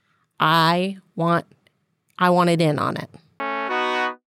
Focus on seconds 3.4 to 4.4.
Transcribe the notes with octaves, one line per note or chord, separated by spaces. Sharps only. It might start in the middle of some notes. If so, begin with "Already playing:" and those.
Already playing: A3 C#4
B3 D#4 F#4